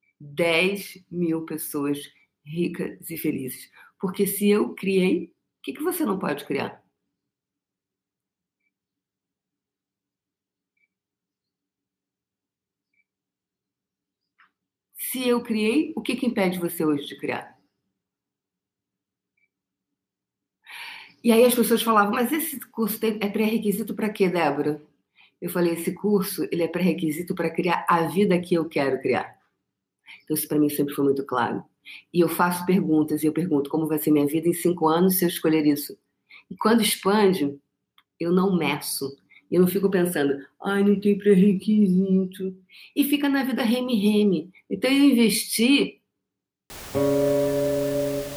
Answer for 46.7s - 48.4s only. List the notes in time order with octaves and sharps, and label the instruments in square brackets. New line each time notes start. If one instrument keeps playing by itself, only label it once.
[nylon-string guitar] C#3 [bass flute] D5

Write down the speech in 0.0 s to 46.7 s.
10 mil pessoas ricas e felizes. Porque se eu criei, o que, que você não pode criar? Se eu criei, o que, que impede você hoje de criar? E aí as pessoas falavam, mas esse curso é pré-requisito para quê, Débora? Eu falei, esse curso ele é pré-requisito para criar a vida que eu quero criar. Então isso para mim sempre foi muito claro. E eu faço perguntas e eu pergunto como vai ser minha vida em cinco anos se eu escolher isso. E quando expande, eu não meço. Eu não fico pensando, ai, não tem pré-requisito. E fica na vida reme-reme. Então eu investi,